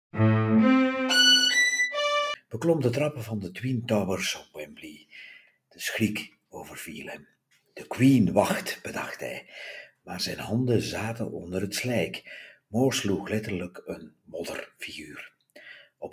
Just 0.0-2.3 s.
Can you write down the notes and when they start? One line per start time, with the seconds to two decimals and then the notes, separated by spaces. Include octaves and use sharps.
0.16 A2
0.61 C4
1.11 F#6
1.53 B6
1.95 D5